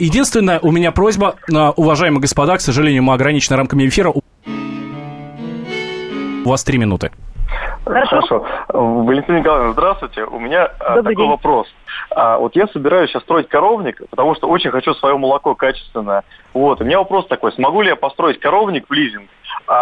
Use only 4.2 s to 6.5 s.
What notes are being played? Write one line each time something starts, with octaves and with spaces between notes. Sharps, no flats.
C#3 A3 D#4
D3
E3 A#3
F#4 A4
G#3 C#4